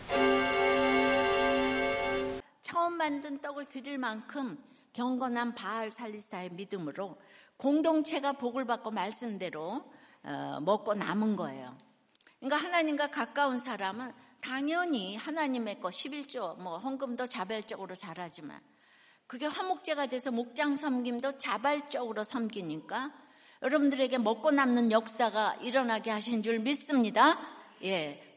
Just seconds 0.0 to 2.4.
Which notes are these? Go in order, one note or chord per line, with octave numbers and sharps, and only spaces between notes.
C4 G4 A4 C#5 F5